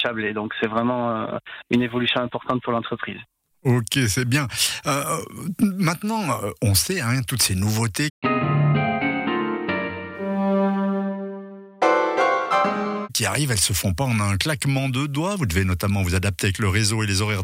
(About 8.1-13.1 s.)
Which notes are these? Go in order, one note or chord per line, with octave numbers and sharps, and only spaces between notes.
C3 B3 G#4 D#5
F#2 A2 D3 E4 F4
A3 G#4 C5 F5 G5
F#3 C#4 C5 F#5
A3 D#4 F4 A4 A#4
F#2 E4 A#4 D5
G3
E4 F#4 A4 B4 C5 D5
G4 C5 F5 F#5 C#6 F6
D5 G5 C6 D#6 E6
G#3